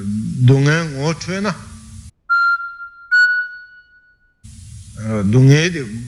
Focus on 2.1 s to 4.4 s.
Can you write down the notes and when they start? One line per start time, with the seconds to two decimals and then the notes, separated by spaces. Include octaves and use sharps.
2.30 F6
3.12 F#6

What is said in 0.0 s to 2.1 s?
dungen ngo chwe na.